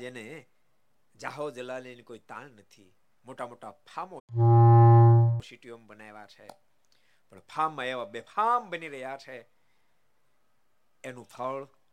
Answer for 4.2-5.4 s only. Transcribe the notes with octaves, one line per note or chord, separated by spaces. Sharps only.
A#2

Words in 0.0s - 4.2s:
એને જાહો જલાલીની કોઈ તાણ નથી. મોટા મોટા ફામો